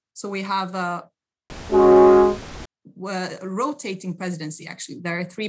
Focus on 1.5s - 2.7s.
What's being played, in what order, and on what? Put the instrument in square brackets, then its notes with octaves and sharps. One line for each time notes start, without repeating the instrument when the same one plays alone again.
[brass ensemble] G#3 C#4 F#4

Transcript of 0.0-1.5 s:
So we have a